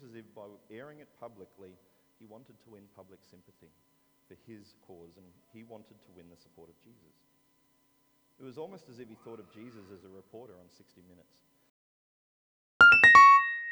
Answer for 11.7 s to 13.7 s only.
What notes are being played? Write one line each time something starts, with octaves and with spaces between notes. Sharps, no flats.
F6
E7
A#6
C#6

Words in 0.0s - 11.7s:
as if by airing it publicly, he wanted to win public sympathy for his cause and he wanted to win the support of Jesus. It was almost as if he thought of Jesus as a reporter on 60 Minutes